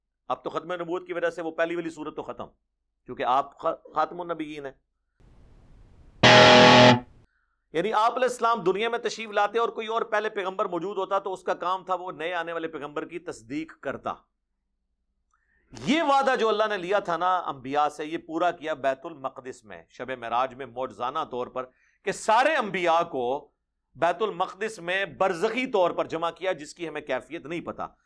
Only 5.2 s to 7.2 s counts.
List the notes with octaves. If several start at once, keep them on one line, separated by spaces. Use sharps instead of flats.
B2 G#3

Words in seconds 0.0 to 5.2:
اب تو ختم نبوت کی وجہ سے وہ پہلی والی صورت تو ختم، کیونکہ آپ خاتم النبیین ہیں۔